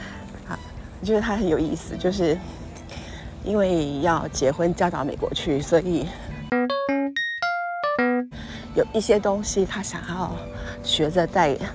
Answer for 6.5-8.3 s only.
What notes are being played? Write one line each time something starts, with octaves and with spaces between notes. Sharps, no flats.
B3
C#5
C#4
A#6
F5
D5
B3